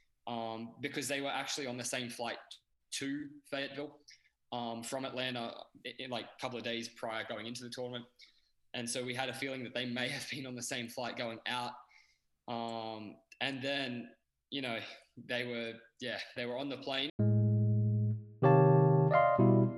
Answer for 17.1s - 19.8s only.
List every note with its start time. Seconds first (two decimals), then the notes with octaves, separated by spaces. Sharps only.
17.19 A2 G#3
18.42 C3 D#3 G4 C#5 F5 A5
19.11 D5 D#5 F5 C6
19.39 B2 G3 E4